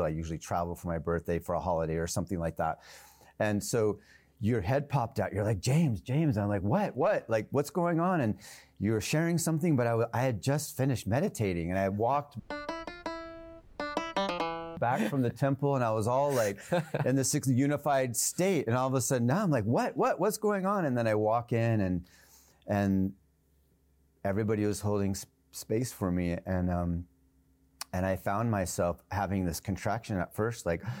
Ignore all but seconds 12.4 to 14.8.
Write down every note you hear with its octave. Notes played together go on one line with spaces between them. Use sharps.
D4
E4
F4
E4
D4
E4
G3
F3
E3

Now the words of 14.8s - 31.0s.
back from the temple and I was all like in this unified state. And all of a sudden now I'm like, what, what, what's going on? And then I walk in and, and everybody was holding s- space for me. And, um, and I found myself having this contraction at first, like,